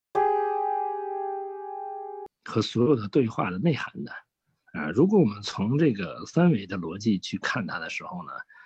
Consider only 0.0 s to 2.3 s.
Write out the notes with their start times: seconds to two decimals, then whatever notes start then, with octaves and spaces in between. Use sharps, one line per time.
0.15 G4 G#4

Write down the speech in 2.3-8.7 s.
和所有的对话的内涵的。啊，如果我们从这个三维的逻辑去看它的时候呢，